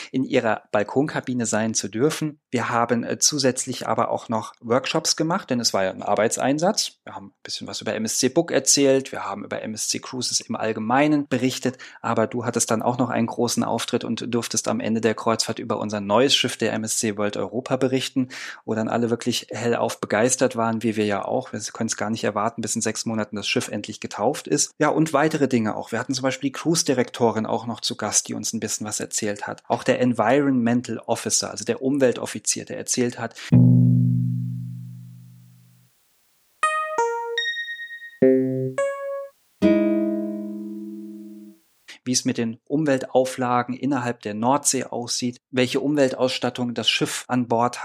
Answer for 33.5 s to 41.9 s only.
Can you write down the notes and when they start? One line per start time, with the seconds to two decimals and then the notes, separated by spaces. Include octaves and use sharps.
33.52 B2 F3 B3
36.63 D#5
36.98 A#4
37.38 A#6
38.22 C3
38.78 C#5
39.62 G#3 D#4 E4